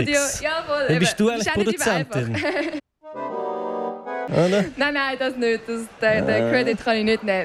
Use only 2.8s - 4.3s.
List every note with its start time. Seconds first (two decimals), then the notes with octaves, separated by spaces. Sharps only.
3.04 D#4
3.15 C3 A3 D4 G4 B4 C5
3.29 F#3 G3 A#3 B3 D#4 G4
4.06 A3 C4 G#4 B4 F#5 G#5